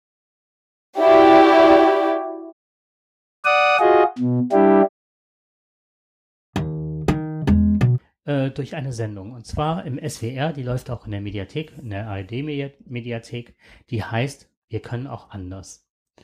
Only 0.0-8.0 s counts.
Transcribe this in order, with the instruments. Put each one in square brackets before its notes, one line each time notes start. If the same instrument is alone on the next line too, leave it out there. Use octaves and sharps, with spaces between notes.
[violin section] E4 F#4 G4 D5
[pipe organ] D5 F#5 D#6
F4 F#4 G#4 D#5
B2
G3 D4 E4 G4
[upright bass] D#2
D#3
E2 G#3
B2